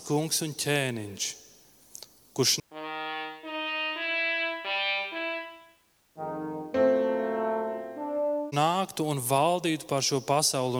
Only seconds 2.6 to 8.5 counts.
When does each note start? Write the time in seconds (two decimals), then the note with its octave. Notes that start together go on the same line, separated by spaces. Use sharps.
2.72 D#3
3.44 D#4
3.96 E4
4.64 G3
5.12 E4
6.18 F2 G#2 D#3
6.74 F#2 A#2 A3 C4
7.98 D4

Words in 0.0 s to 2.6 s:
kungs un ķēniņš, kurš